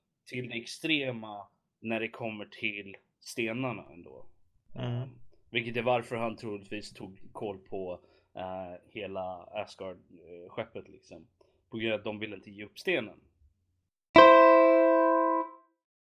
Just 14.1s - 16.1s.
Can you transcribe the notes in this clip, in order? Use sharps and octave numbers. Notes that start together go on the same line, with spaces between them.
E4 C5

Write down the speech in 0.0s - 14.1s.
till det extrema när det kommer till stenarna ändå. Mm. Um, vilket är varför han troligtvis tog koll på uh, hela Asgard-skeppet liksom. På grund av att de ville inte ge upp stenen.